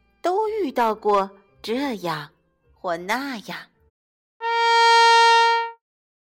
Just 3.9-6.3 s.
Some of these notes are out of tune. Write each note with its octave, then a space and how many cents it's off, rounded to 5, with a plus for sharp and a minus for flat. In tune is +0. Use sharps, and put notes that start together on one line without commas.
A#4 -15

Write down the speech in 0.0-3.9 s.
都遇到过这样或那样，